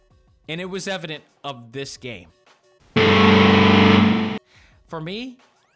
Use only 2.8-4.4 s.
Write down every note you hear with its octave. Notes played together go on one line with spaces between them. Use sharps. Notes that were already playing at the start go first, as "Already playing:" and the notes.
G2 A3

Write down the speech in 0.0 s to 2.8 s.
And it was evident of this game.